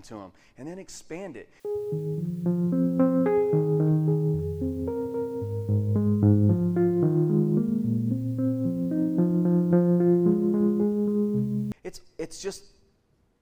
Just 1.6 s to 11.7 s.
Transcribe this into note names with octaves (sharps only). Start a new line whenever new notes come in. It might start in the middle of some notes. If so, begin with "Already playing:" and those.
G#4
D#3
F3
F3
C4
C4
G#4
D#3
D#3
G#4
F2
C4
A#4
A#4
G#2
G#2
G#3
G#2
F3
F4
D#3
G#3
A#3
A#2
C4
C4
F3
D#4
F3
F3
F3
F4
G#3
G#3
G#4
G#3
C3